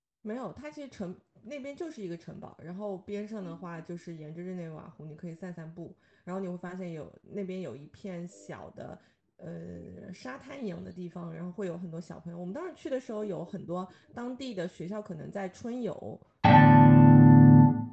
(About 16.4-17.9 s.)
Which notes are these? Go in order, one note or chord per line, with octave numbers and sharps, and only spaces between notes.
E2 A2 D3 D4 G5 A5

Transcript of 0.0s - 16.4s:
没有，它其实城那边就是一个城堡，然后边上的话就是沿着日内瓦湖，你可以散散步，然后你会发现有那边有一片小的呃沙滩一样的地方，然后会有很多小朋友。我们当时去的时候有很多当地的学校可能在春游，